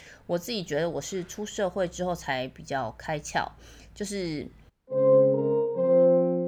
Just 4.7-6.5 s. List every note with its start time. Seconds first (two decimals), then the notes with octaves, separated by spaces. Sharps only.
4.91 C#3 G#3 C4 C5
5.33 A#4
5.75 F3 C4 C5